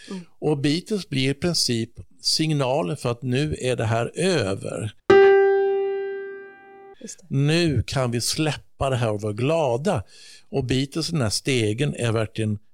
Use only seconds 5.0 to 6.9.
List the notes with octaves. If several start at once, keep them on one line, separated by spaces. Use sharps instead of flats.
G4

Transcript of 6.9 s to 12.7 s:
Det. Nu kan vi släppa det här och vara glada. Och Beatles, den här stegen, är verkligen